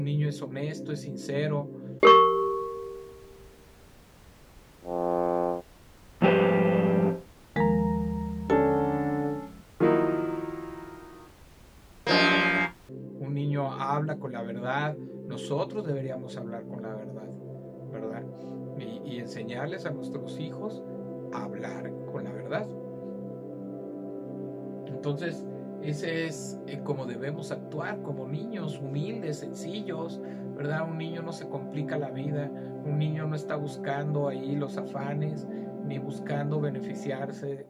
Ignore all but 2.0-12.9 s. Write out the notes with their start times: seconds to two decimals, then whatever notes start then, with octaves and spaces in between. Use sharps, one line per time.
2.03 G4 A#4 C#6
4.84 F2
6.22 F2 G#2 G3 G4 B4 C5
7.56 D#2 F3 G#3 A#4 A#5
8.50 D3 C#4 D4 A4 A5
9.80 D#3 F3 F#3 A#3 D#4 E4
12.07 F#2 F3 A#3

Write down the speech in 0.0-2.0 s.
niño es honesto, es sincero,